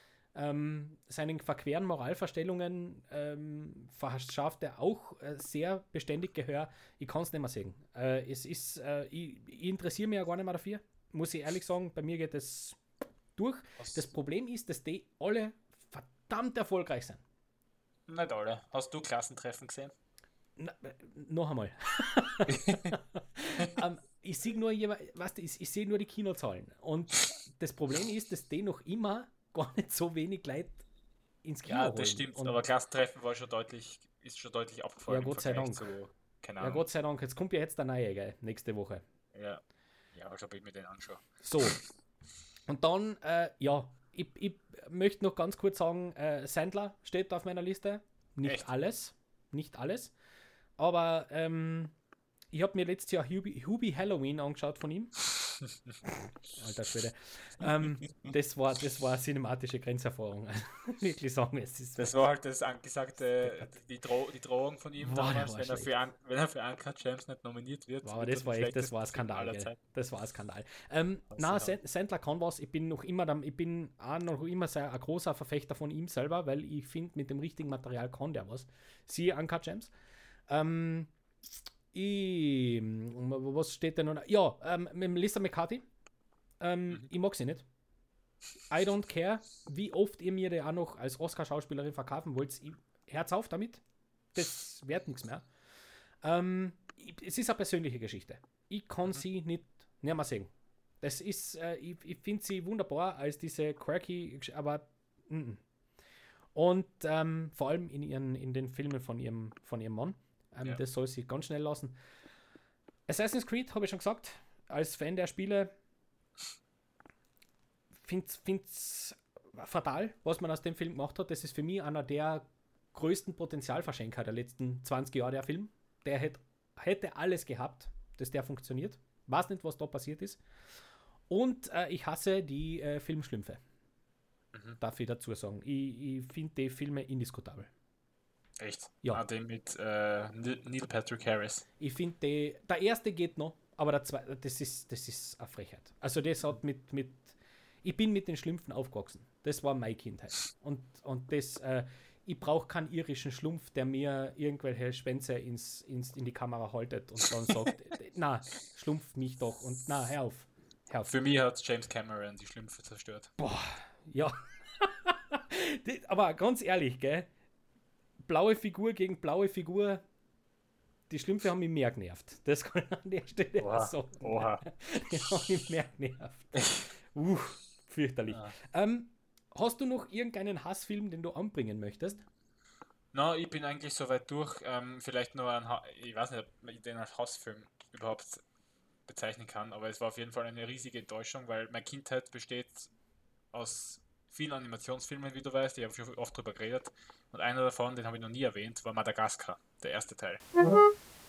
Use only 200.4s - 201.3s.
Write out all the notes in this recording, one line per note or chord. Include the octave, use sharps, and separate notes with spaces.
F4
E3
G3
G#4